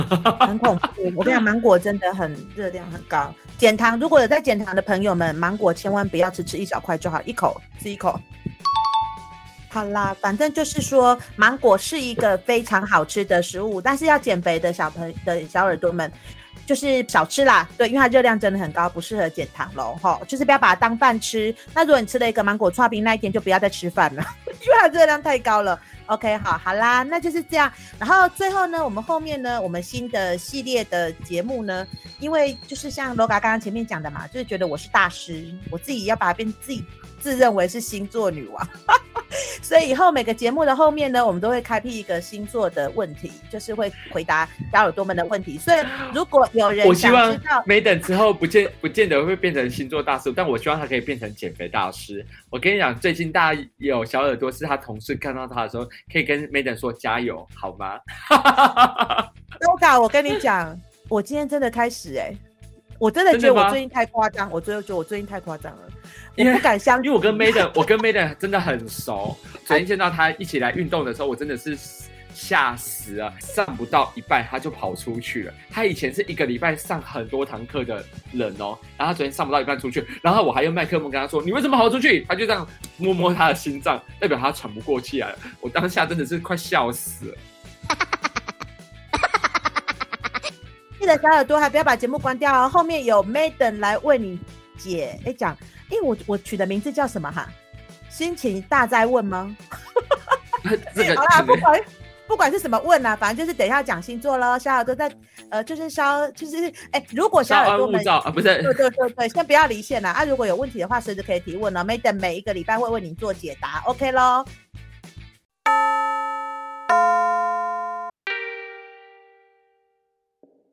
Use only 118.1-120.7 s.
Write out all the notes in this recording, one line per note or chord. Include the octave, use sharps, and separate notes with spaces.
G4 A#4